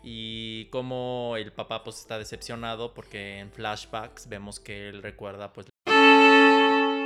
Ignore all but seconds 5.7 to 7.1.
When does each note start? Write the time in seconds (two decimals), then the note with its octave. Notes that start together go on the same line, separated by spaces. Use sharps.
5.88 C#4 A4